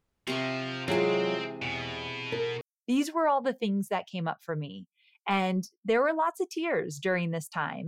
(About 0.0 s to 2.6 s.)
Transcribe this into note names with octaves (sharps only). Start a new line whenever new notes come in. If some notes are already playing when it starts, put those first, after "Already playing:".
C3 F3 C#6
E3 F#3 G#3 C4 F4 G#4
E2 B2
A#4